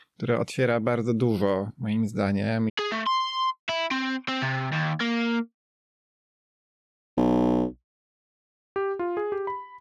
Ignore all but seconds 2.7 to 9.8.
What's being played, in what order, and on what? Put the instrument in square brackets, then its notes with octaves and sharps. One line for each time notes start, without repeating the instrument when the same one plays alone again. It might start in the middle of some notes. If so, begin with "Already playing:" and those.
[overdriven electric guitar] G#4
A3
C6
E4
C4
C4
C3
D#2
A#3
[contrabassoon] B1
[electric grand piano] G4
F4
G#4
G4
B5